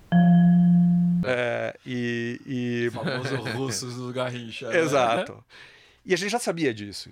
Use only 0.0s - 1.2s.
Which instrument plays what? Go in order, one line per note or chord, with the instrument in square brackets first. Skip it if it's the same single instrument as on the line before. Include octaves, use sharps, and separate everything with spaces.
[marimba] F3